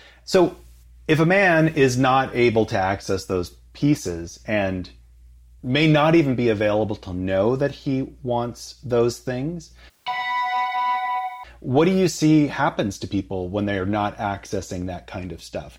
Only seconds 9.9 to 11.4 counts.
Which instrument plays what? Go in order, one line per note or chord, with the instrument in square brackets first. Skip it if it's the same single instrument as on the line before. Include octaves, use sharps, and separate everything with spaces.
[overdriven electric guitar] F#5 [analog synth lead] B5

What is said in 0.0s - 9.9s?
So if a man is not able to access those pieces and may not even be available to know that he wants those things.